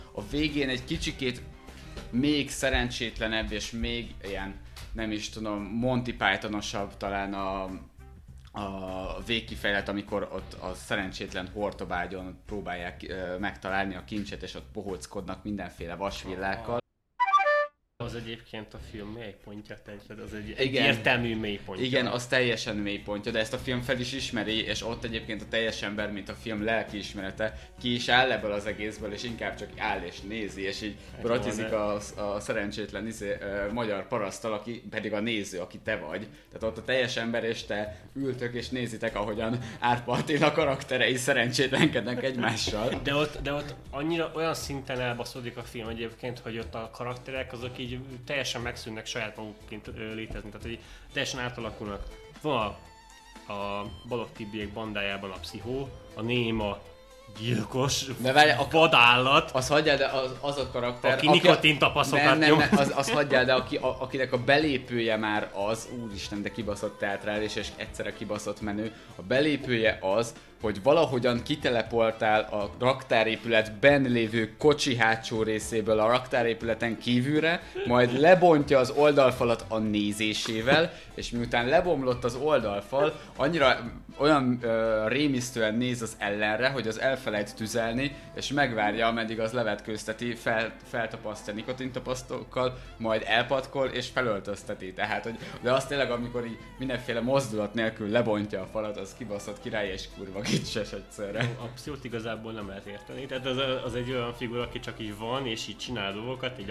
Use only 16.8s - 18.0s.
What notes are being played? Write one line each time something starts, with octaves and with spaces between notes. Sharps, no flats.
B5
G5
D6
G5
D5